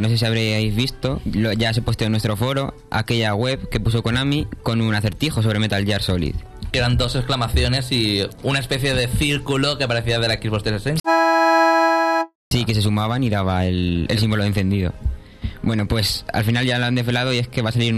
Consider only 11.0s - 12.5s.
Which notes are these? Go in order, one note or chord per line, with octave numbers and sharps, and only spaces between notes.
E4 G#5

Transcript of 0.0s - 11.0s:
no sé si habréis visto, lo, ya se ha puesto en nuestro foro aquella web que puso Konami con un acertijo sobre Metal Gear Solid. Eran dos exclamaciones y una especie de círculo que parecía de la Xbox 360.